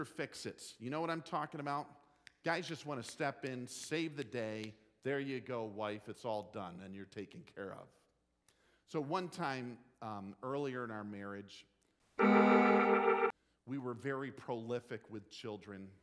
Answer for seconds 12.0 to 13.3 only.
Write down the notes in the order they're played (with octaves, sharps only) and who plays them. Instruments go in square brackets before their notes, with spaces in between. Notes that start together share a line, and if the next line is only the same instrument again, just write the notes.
[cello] G#3 B3 [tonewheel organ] G4 A4 A#4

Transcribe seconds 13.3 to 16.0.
we were very prolific with children.